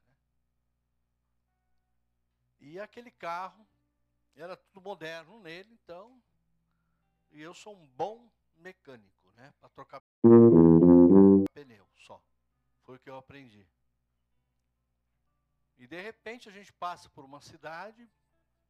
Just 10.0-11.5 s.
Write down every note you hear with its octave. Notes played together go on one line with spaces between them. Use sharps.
A#2
E2
F2
G2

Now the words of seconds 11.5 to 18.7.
pneu só. Foi o que eu aprendi. E de repente a gente passa por uma cidade,